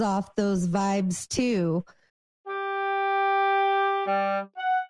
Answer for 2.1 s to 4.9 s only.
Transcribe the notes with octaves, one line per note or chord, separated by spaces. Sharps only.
G4
G3
F#5